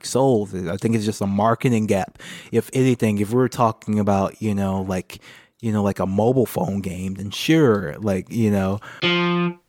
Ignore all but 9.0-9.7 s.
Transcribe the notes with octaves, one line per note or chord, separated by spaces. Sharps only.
F3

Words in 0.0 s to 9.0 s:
Souls. I think it's just a marketing gap. If anything, if we're talking about, you know, like, you know, like a mobile phone game, then sure, like, you know,